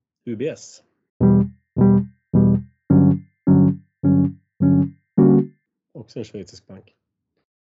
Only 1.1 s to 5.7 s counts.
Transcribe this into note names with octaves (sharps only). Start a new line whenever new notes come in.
E2 B2 G3
E2 B2 G3
E2 B2 G3
G2 D3 F#3 C#4
G2 D3 F#3 C#4
G2 D3 F#3 C#4
G2 D3 F#3 C#4
D3 G3 A#3 C#4 F#4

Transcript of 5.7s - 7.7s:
också en schweizisk bank,